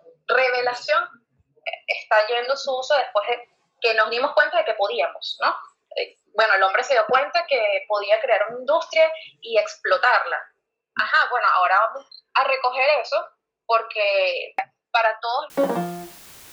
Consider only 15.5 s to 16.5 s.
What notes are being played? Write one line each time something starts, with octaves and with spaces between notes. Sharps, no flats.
C#4
G3
A#3
F3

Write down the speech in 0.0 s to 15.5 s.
revelación, está yendo su uso después de que nos dimos cuenta de que podíamos, ¿no? Eh, bueno, el hombre se dio cuenta que podía crear una industria y explotarla. Ajá, bueno, ahora vamos a recoger eso porque para todos